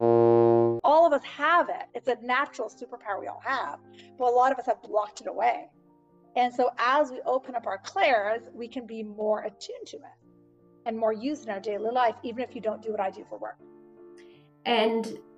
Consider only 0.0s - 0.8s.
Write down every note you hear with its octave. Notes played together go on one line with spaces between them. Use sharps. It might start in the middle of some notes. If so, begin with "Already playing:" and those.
Already playing: A#2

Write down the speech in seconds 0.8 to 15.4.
All of us have it. It's a natural superpower we all have, but a lot of us have blocked it away. And so as we open up our clairs, we can be more attuned to it and more used in our daily life, even if you don't do what I do for work. And